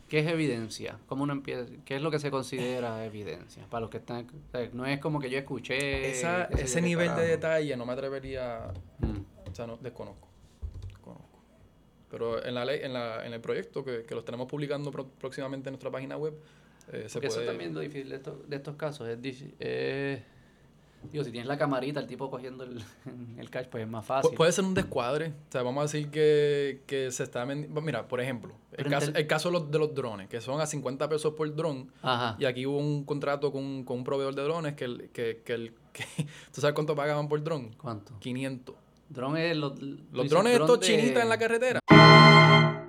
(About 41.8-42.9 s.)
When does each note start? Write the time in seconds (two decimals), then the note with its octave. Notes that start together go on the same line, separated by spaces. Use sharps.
41.90 A#1 D#3 C6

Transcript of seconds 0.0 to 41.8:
¿Qué es evidencia? ¿Cómo uno empieza? ¿Qué es lo que se considera evidencia? Para los que están... o sea, No es como que yo escuché... Esa- ese nivel de detalle no me atrevería Mm. O sea, no, desconozco. Desconozco. Pero en la ley, en, la, en el proyecto que, que lo estaremos publicando próximamente en nuestra página web, eh, se Porque eso también es lo difícil de estos, de estos casos. Es, eh, digo, si tienes la camarita, el tipo cogiendo el, el cash, pues es más Pu- fácil. puede ser un descuadre. O sea, vamos a decir que, que se está vendiendo... Mira, por ejemplo, el caso, el caso de los, de los drones, que son a 50 pesos por dron. Ajá. Y aquí hubo un contrato con, con un proveedor de drones que, el- que, que, el, que... ¿Tú sabes cuánto pagaban por dron? ¿Cuánto? 500. Dron es los, Los drones estos chinitas en la carretera.